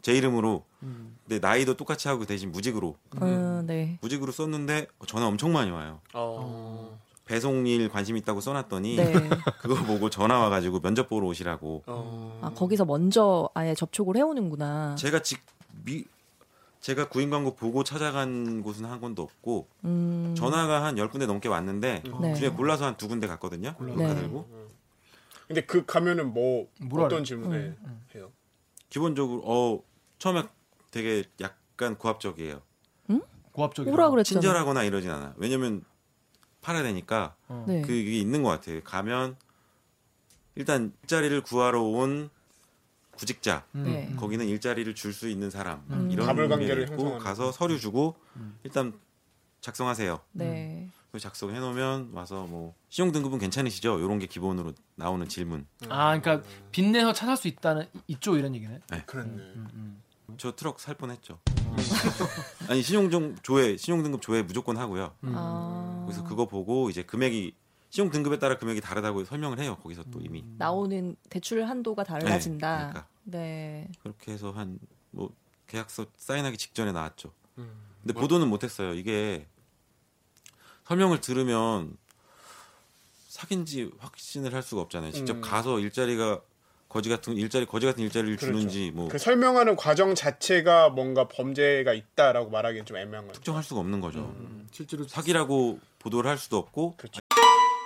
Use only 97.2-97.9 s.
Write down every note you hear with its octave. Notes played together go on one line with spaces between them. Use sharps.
D6
A#4
B5